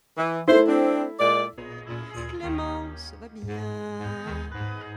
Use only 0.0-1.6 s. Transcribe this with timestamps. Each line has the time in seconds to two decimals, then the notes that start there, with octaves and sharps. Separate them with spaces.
0.18 E3
0.48 A3 E4 C5
0.68 C4 D4
1.19 A#2 G#3 D5